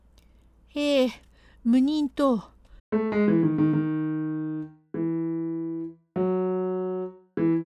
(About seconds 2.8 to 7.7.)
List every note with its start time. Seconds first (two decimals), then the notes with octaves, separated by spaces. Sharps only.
2.92 A3
3.12 G#3
3.28 E3
3.43 D#3
3.58 D#3
3.73 D#3
4.94 E3
6.16 F#3
7.37 E3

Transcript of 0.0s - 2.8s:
へえ、無人島。